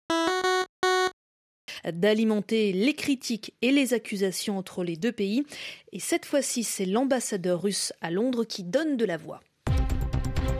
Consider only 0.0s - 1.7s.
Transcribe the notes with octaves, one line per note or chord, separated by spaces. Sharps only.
E4
F#4
F#4
F#4